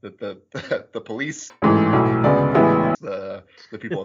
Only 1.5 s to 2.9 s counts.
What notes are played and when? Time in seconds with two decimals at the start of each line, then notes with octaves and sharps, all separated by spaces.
1.62 A1 G#2 E3 A3
1.93 B1 A2 E3 A3
2.24 D2 C#3 G#3 B3 D5
2.54 A1 A2 E3 G#3 B3 E5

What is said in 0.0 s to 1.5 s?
That the, the, the police,